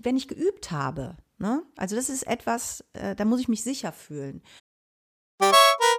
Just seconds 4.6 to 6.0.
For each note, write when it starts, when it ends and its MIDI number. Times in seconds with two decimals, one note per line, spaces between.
5.41 5.48 55
5.41 5.48 67
5.53 5.71 73
5.53 5.71 76
5.53 5.71 85
5.81 5.93 70
5.81 5.93 71